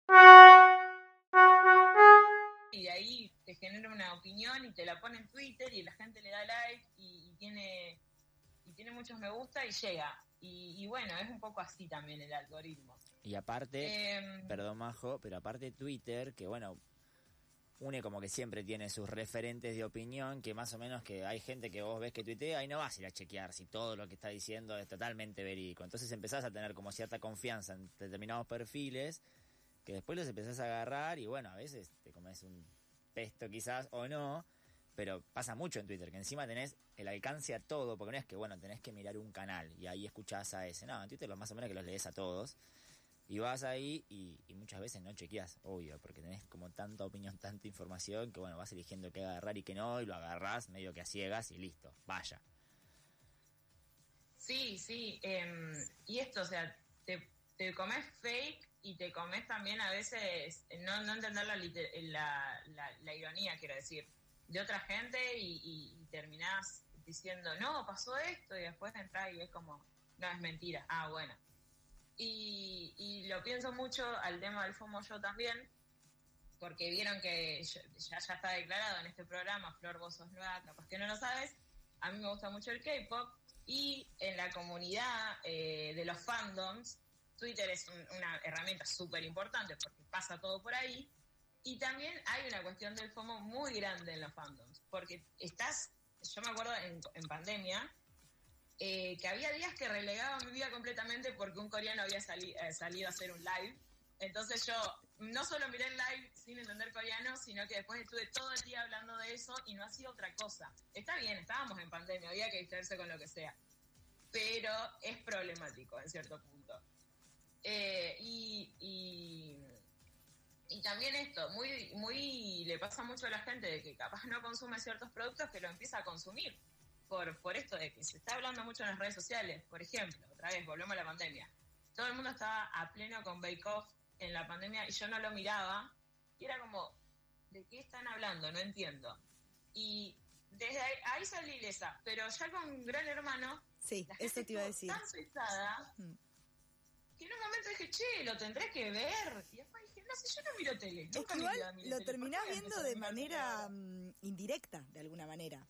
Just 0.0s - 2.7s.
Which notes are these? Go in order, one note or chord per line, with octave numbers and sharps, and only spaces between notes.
F#4
F#4
F#4
G#4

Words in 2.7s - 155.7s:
y de ahí te genera una opinión y te la pone en Twitter y la gente le da like y, tiene y tiene muchos me gusta y llega. Y, bueno, es un poco así también el algoritmo. Y aparte, em, perdón Majo, pero aparte Twitter, que bueno, une como que siempre tiene sus referentes de opinión, que más o menos que hay gente que vos ves que tuitea y no vas a ir a chequear si todo lo que está diciendo es totalmente verídico. Entonces empezás a tener como cierta confianza en determinados perfiles que después los empezás a agarrar y bueno, a veces te comes un pesto quizás o no, pero pasa mucho en Twitter, que encima tenés el alcance a todo, porque no es que, bueno, tenés que mirar un canal y ahí escuchás a ese. No, en Twitter lo más o menos que los lees a todos. Y vas ahí y, muchas veces no chequeas, obvio, porque tenés como tanta opinión, tanta información que bueno, vas eligiendo qué agarrar y qué no, y lo agarrás medio que a ciegas y listo, vaya. Sí, sí, em, y esto, o sea, te, te, comes fake y te comes también a veces, no, entender la, la, ironía, quiero decir, de otra gente y, y, terminás diciendo, no, pasó esto, y después entras y ves como, no, es mentira, ah, bueno y, lo pienso mucho al tema del FOMO yo también, porque vieron que ya, ya está declarado en este programa, Flor, vos sos nueva, capaz que no lo sabes, a mí me gusta mucho el K-Pop y en la comunidad eh, de los fandoms, Twitter es una herramienta súper importante porque pasa todo por ahí. Y también hay una cuestión del FOMO muy grande en los fandoms, porque estás, yo me acuerdo en, en pandemia, eh, que había días que relegaba mi vida completamente porque un coreano había eh, salido a hacer un live. Entonces yo no solo miré el live sin entender coreano, sino que después estuve todo el día hablando de eso y no hacía otra cosa. Está bien, estábamos en pandemia, había que distraerse con lo que sea, pero es problemático en cierto punto. Eh, y, Y también esto, muy, muy le pasa mucho a la gente de que capaz no consume ciertos productos que lo empieza a consumir por, por esto de que se está hablando mucho en las redes sociales. Por ejemplo, otra vez, volvemos a la pandemia. Todo el mundo estaba a pleno con Bake Off en la pandemia y yo no lo miraba y era como, ¿de qué están hablando? No entiendo. Y desde ahí, ahí salí ilesa, pero ya con Gran Hermano, Sí, la gente eso te iba a decir. tan suizada Mm. Que en un momento dije, che, lo tendré que ver. Y después dije, no sé, yo no miro tele. Es nunca que miré igual lo tele, terminás ¿por qué viendo de manera mm, indirecta, de alguna manera,